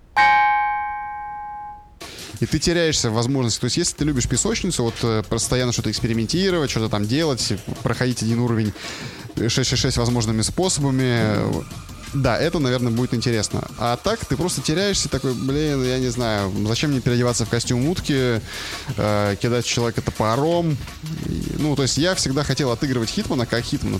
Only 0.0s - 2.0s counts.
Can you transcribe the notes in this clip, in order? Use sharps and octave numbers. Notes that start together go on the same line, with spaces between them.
G#5 C6 G6 A#6 C#7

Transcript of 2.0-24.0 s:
И ты теряешься в возможности. То есть, если ты любишь песочницу, вот э, постоянно что-то экспериментировать, что-то там делать, проходить один уровень 666 возможными способами, да, это, наверное, будет интересно. А так ты просто теряешься такой, блин, я не знаю, зачем мне переодеваться в костюм утки, э, кидать человека топором. Ну, то есть я всегда хотел отыгрывать Хитмана как Хитмана.